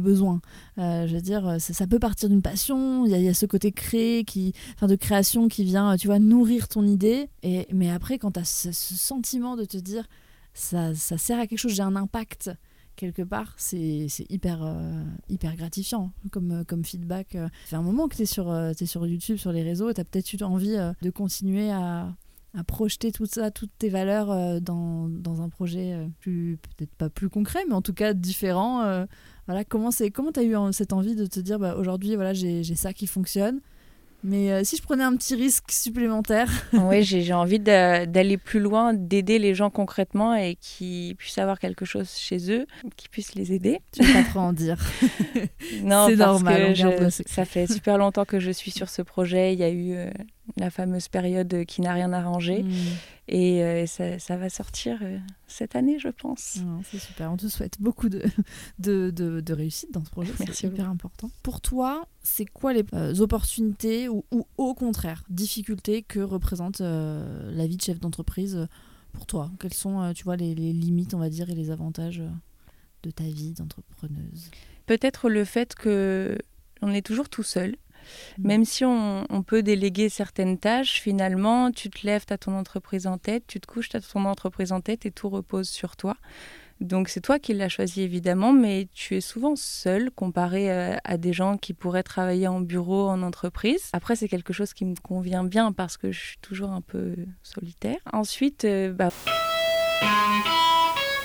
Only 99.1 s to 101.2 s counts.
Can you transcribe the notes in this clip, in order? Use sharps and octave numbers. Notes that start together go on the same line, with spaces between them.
E5
G#3
E4
C#5